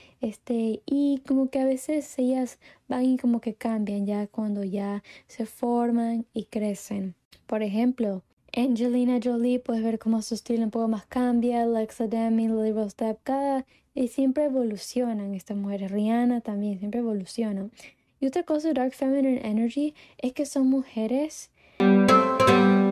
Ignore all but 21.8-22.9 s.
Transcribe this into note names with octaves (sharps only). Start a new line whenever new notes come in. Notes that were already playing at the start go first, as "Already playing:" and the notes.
Already playing: G3 B3
A3 C4
C4
G3 B3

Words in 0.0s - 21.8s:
Este, y como que a veces ellas van y como que cambian ya cuando ya se forman y crecen. Por ejemplo, Angelina Jolie, puedes ver cómo su estilo un poco más cambia, Alexa Demi, Lily Rose Depp, cada y siempre evolucionan estas mujeres. Rihanna también siempre evolucionan. Y otra cosa de Dark Feminine Energy es que son mujeres,